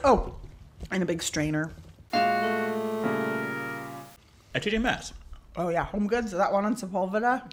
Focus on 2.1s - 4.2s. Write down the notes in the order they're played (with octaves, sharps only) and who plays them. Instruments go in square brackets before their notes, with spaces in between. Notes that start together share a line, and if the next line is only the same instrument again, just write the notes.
[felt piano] A#2 G#3 E7 [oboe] F#4 [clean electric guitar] F5
[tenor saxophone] A3
[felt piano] A#2 C#3 G3 [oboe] A#4